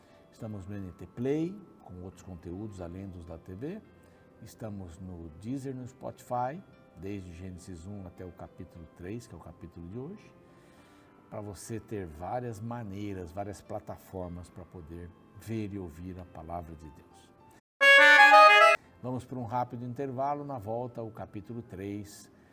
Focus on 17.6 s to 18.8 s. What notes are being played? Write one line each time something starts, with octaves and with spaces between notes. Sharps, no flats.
C#5
D4
G#5
D#5
G#4
E5